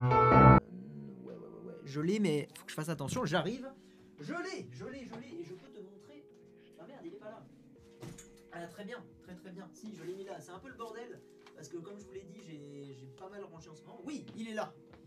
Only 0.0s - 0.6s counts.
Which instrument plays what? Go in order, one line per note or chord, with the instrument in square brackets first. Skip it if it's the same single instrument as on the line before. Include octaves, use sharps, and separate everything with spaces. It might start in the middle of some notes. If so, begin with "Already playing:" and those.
Already playing: [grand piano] B2
A4
C2 A4